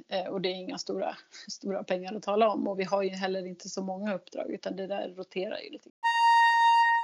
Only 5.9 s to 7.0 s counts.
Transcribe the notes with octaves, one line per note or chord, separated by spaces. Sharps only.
A#5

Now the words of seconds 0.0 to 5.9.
Eh, och det är inga stora, stora pengar att tala om. Och vi har ju heller inte så många uppdrag utan det där roterar ju lite